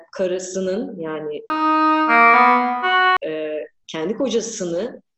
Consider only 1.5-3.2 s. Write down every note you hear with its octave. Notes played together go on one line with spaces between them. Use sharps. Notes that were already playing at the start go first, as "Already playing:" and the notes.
Already playing: D#4
A#3
B3
F#4